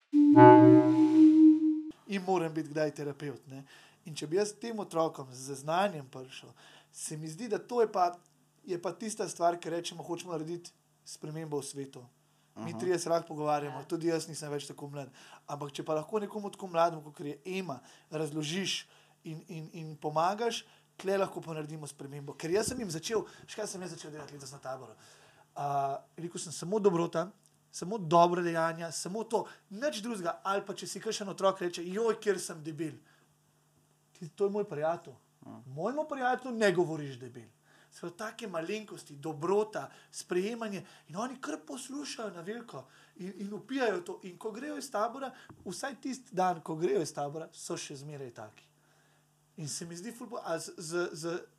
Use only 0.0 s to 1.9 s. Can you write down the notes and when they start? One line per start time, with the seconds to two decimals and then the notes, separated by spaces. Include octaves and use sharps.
0.13 D4
0.34 B2 D#4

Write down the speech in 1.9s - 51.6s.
in moram biti kdaj terapeut. Ne? In če bi jaz tem otrokom z znanjem prišel, se mi zdi, da to je pa, je pa tista stvar, ki rečemo, hočemo narediti spremembo v svetu. Mi Aha. trije se lahko pogovarjamo, Ja. tudi jaz nisem več tako mlad. Ampak če pa lahko nekomu tako mlademu, kot je Ema, razložiš in, in, in pomagaš, tle lahko pa naredimo spremembo. Ker jaz sem jim začel, še kaj sem jaz začel delati letos na taboru. Uh, rekel sem samo dobrota, samo dobre dejanja, samo to, nič drugega. Ali pa če si kakšen otrok reče, joj, ker sem debil. Ti, to je moj prijatelj. Mojemu prijatelju ne govoriš debel. So take malenkosti, dobrota, sprejemanje in oni kar poslušajo na veliko in, in upijajo to. In ko grejo iz tabora, vsaj tisti dan, ko grejo iz tabora, so še zmeraj taki. In se mi zdi, fulpo, a z, z, z